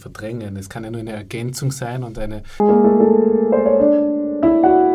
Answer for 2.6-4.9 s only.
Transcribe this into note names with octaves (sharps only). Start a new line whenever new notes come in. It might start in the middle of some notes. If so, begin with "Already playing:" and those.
Already playing: G#3 G#4
A#3 A#4
A3 A4
A3 A4
C5
C#5
D4 D5
E4 E5
F#4 F#5